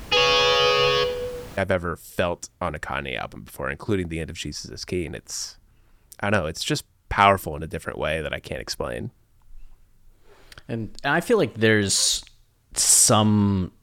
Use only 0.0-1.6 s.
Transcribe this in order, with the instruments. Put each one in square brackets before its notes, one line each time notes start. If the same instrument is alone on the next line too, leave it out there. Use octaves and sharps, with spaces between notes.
[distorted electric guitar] G#4 C#5 [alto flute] B4